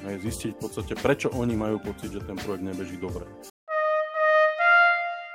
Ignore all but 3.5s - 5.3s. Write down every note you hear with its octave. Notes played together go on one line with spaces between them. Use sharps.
D#5
D#5
F5